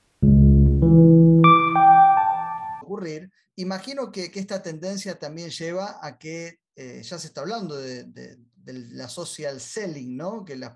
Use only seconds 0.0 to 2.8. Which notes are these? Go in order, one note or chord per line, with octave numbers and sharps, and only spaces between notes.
C#2
E3
D6
G5
A5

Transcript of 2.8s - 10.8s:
ocurrir. Imagino que, esta tendencia también lleva a que eh, ya se está hablando de, la social selling, ¿no? Que las